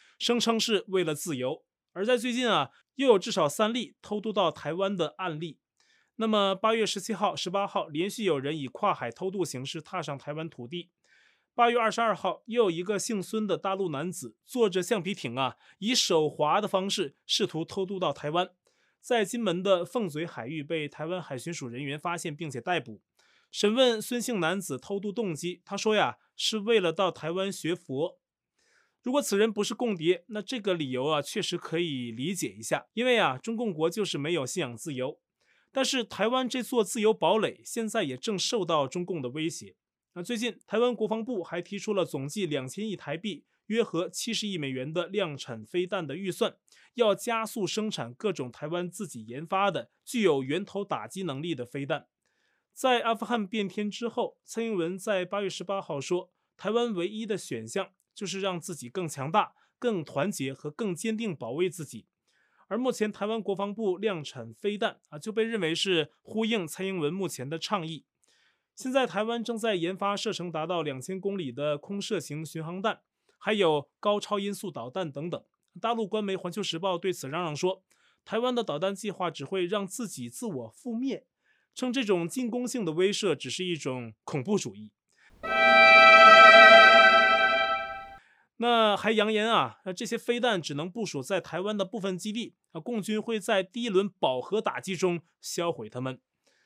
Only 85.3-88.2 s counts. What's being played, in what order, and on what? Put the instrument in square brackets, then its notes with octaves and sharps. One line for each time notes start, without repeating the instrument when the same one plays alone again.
[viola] E5 G5